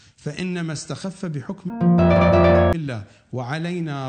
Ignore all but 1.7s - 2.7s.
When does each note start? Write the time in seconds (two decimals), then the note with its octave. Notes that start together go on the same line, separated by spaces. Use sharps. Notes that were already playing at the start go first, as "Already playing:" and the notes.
Already playing: A#3
1.80 F3
1.98 F2 E5
2.10 D5
2.16 F2
2.21 D5
2.32 F2 E5
2.44 D5
2.49 A#3
2.55 C#5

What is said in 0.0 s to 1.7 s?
فإنما استخف بحكم